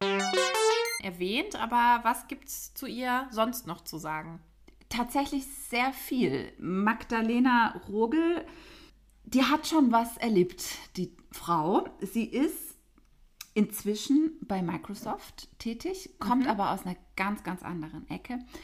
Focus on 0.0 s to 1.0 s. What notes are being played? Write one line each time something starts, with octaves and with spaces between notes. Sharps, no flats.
G3
F#5
F#4 C5
A4
A#4
C7